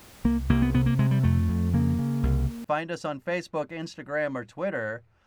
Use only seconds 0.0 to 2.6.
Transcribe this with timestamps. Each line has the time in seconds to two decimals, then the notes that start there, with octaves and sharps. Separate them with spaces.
0.24 C2 A#3
0.49 C2 A#3
0.62 B3
0.74 C3 B3
0.86 A#3
0.99 C3 G#3
1.11 G3
1.23 F2 A3
1.48 F2
1.74 C#3 A#3
1.99 C#3
2.23 C2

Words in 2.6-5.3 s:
Find us on Facebook, Instagram, or Twitter.